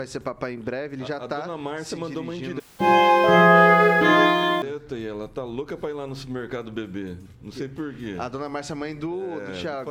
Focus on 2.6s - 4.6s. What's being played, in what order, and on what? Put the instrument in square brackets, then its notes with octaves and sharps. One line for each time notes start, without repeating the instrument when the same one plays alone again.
[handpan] G3 F4 [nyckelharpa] C5 [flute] G#5
[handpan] F3 E5 [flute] G#4
[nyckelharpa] B4
[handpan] D#4 [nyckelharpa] F4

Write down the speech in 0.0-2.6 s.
vai ser papai em breve, ele já a tá dona Márcia se mandou uma dirigindo.